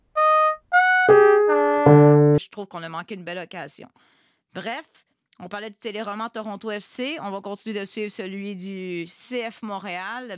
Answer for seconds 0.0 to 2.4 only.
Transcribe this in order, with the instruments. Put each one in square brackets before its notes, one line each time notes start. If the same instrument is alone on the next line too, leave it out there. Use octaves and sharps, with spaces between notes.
[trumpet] D#5
F#5
[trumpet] G4 [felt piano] G#4
[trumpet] D4
[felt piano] D3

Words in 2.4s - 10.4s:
Je trouve qu'on a manqué une belle occasion. Bref, on parlait du téléroman Toronto FC. On va continuer de suivre celui du CF Montréal.